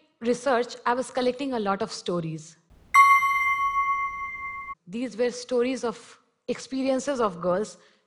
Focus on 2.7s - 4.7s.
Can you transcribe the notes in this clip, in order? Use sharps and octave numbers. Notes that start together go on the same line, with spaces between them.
C#6 C7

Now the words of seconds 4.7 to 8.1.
These were stories of experiences of girls